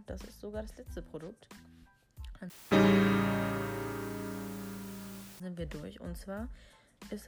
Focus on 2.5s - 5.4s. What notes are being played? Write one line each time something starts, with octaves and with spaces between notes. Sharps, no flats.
A1 C#3 G3 C#4 D#4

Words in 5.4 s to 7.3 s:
sind wir durch. Und zwar ist